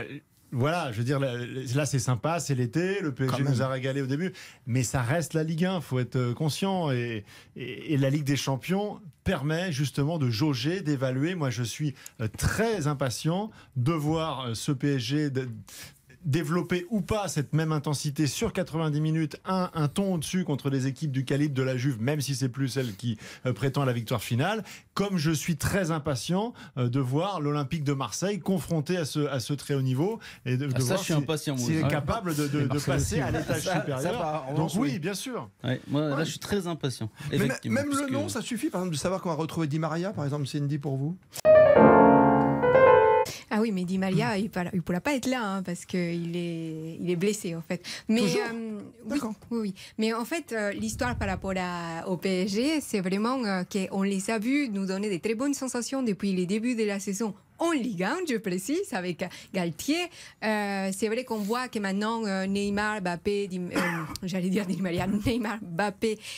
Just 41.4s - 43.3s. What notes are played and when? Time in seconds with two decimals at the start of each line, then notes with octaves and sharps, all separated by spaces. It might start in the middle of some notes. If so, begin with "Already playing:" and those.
41.45 D#5
41.55 D5
41.66 C#5
41.76 D2 C#3 F3 A3 A#4 C5
42.63 B4
42.75 C5
42.86 A4 B4